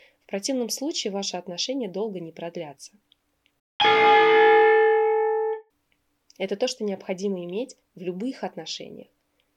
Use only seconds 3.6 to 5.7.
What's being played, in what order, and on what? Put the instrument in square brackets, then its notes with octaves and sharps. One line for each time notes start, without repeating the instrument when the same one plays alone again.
[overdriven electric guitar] A4 G#5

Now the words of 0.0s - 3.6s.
В противном случае ваши отношения долго не продлятся.